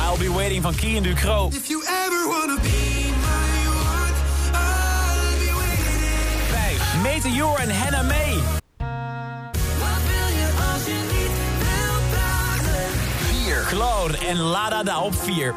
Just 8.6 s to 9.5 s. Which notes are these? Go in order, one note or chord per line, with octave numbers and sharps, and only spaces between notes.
C3 A#3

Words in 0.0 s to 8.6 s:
I'll Be Waiting van Key Ducro. If you ever wanna be my one, I'll be waiting. 5. Meteor en Hannah May.